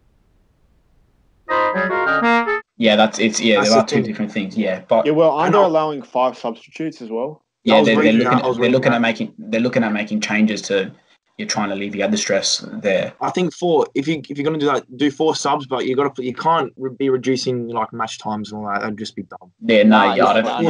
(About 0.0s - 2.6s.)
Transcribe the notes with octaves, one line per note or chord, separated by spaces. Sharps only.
D#4 F4 C5 D#5 A#5 B5
F#3 G3 G#4
G#3 F4 F#4 A#4 F5
D3 C#4 D#5 G5 F6
A#3
G#4 A4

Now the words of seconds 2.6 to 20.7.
Yeah, that's it's yeah, That's there are two thing. different things. Yeah, but Yeah, well, I aren't they know. allowing five substitutes as well? yeah, they're, they're looking that, I was they're looking at making they're looking at making changes to you're trying to alleviate the stress there. I think four. If you if you're gonna do that, do four subs, but you got to you can't re- be reducing like match times and all that. That'd just be dumb. Yeah, no, Nah, yeah, I don't Four yeah.